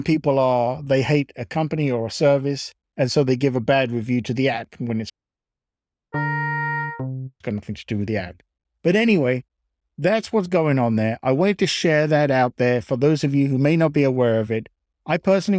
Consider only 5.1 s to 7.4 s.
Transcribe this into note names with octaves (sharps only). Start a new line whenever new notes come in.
D3 A#4
C3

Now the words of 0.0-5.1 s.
people are they hate a company or a service and so they give a bad review to the app when it's